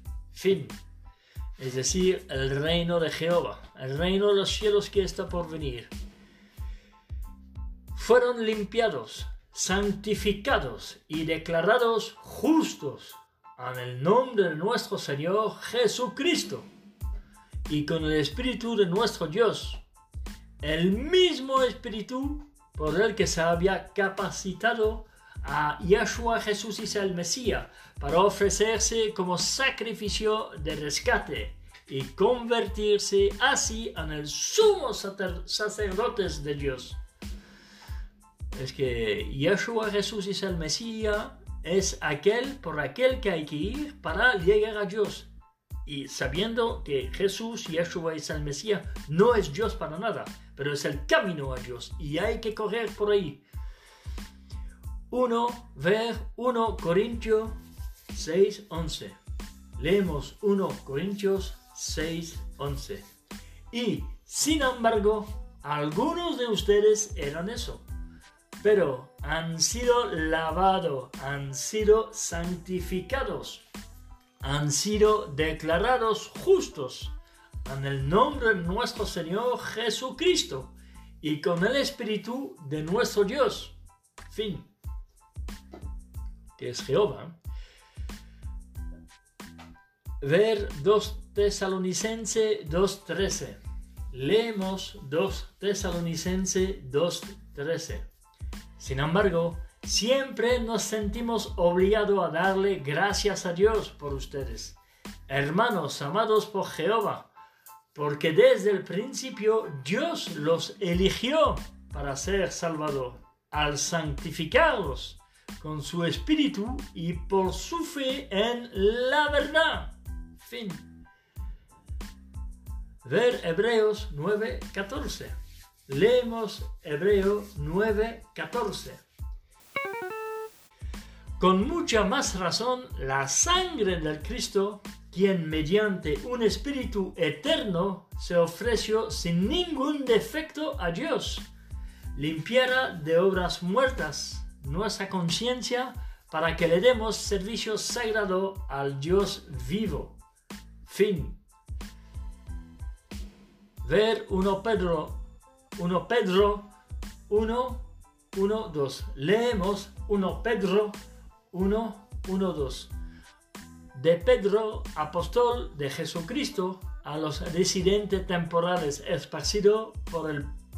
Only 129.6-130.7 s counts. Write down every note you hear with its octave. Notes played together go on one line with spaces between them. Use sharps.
C#5
G4
A#4
F#4
A4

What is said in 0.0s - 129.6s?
Fin. Es decir, el reino de Jehová, el reino de los cielos que está por venir. Fueron limpiados, santificados y declarados justos en el nombre de nuestro Señor Jesucristo y con el Espíritu de nuestro Dios, el mismo Espíritu por el que se había capacitado a Yahshua Jesús y el Mesías para ofrecerse como sacrificio de rescate y convertirse así en el sumo sacerdote de Dios. Es que Yahshua Jesús y el Mesías es aquel por aquel que hay que ir para llegar a Dios. Y sabiendo que Jesús, Yeshua es el Mesías, no es Dios para nada, pero es el camino a Dios y hay que correr por ahí. 1, ver 1 Corintios 6, 11. Leemos 1 Corintios 6, 11. Y, sin embargo, algunos de ustedes eran eso, pero han sido lavados, han sido santificados, han sido declarados justos en el nombre de nuestro Señor Jesucristo y con el Espíritu de nuestro Dios. Fin. Que es Jehová. Ver 2 Tesalonicense 2.13. Leemos 2 Tesalonicense 2.13. Sin embargo, siempre nos sentimos obligados a darle gracias a Dios por ustedes, hermanos amados por Jehová, porque desde el principio Dios los eligió para ser salvador, al santificarlos con su espíritu y por su fe en la verdad. Fin. Ver Hebreos 9:14. Leemos Hebreo 9:14.